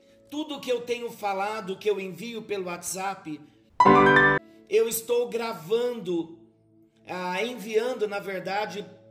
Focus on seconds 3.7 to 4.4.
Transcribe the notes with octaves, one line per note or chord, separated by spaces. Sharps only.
B5
D3 G3 B3 C6
D6
G6
A6